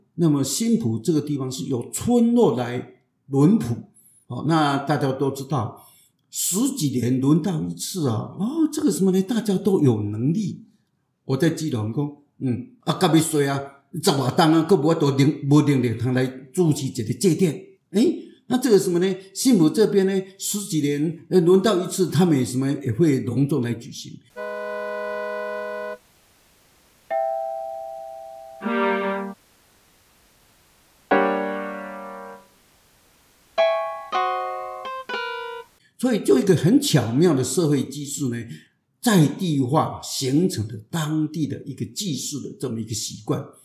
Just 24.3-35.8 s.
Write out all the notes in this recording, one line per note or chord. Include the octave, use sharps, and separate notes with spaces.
G#3 B4
E5 G5
G3 A#3
G3 A#3 D4 G4 C#5 F#5
E5 G5 G#5 C#6
F#4 C5 D#5
C5
A#4 B4